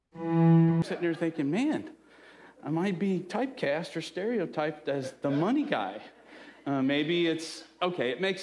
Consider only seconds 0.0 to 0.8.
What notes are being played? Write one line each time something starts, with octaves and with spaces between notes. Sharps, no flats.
E3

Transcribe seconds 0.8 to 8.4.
sitting there thinking, man, I might be typecast or stereotyped as the money guy. Uh, maybe it's okay. It makes